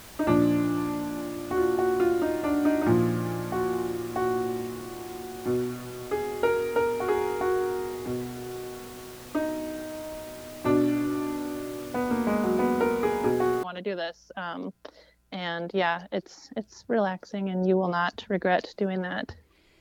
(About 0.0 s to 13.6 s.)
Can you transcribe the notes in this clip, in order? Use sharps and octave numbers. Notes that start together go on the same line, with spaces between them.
D#4
A#2 F3 D4
F#4
F4
F#4
F4
D#4
D4
D#4
D#4
A#2 F3 F4
F#4
F#4
B2
G#4
A#4
A#4
F#4
G#4
F#4
B2
D#4
B2 D4
B3
A#3
G#3
F#3
B3
A#4
G#4
B2 G#4
F#4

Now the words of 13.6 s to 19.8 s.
want to do this. Um and yeah, it's it's relaxing and you will not regret doing that.